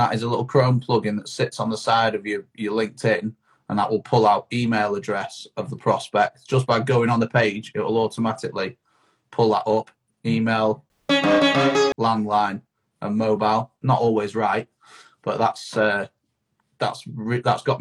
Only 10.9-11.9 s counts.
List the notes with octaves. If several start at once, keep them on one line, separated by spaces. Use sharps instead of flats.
C#4
G2
C#4
C3
G#4